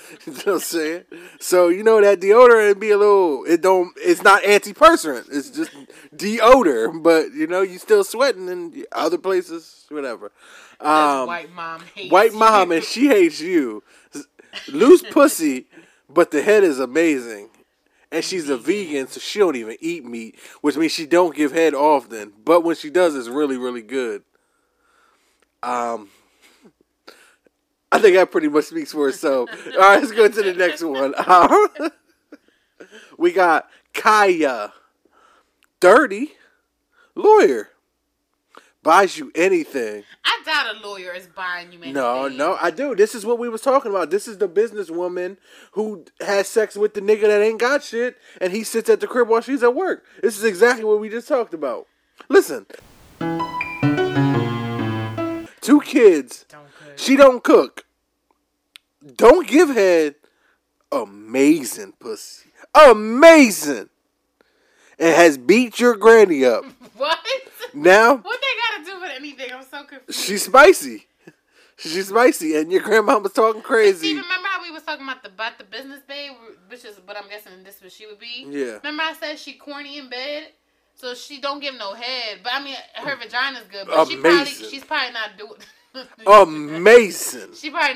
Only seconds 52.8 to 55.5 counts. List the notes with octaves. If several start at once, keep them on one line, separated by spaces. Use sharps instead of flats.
E3
B5
D7
D3
F#4
C#3
A#2
A2
E4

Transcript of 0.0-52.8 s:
You know what I'm saying? So you know that deodorant be a little. It don't. It's not antiperspirant. It's just deodor. But you know you still sweating in other places. Whatever. Um, white mom hates white you. mom and she hates you. Loose pussy, but the head is amazing. And she's a vegan, so she don't even eat meat, which means she don't give head often. But when she does, it's really, really good. Um, I think that pretty much speaks for itself. All right, let's go to the next one. Um, we got Kaya, dirty lawyer, buys you anything. I doubt a lawyer is buying you anything. No, no, I do. This is what we was talking about. This is the businesswoman who has sex with the nigga that ain't got shit, and he sits at the crib while she's at work. This is exactly what we just talked about. Listen,